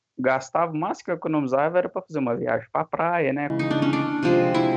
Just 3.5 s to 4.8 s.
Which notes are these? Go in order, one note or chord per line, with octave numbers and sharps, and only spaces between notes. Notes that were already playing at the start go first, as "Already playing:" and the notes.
Already playing: C#3 E3 G#3
D#4
D4
C#4
D4
C3 F3 G#3
E4